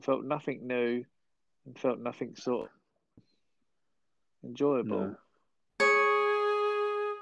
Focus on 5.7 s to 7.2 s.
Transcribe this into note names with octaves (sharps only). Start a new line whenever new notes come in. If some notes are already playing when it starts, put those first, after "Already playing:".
G#4 C#5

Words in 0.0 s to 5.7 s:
Felt nothing new and felt nothing sort of enjoyable. No.